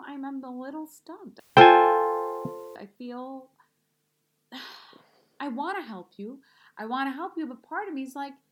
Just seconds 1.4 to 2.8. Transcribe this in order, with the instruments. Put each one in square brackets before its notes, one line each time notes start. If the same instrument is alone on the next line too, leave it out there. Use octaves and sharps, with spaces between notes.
[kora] F4 A4 C5 [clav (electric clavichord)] G5 G#5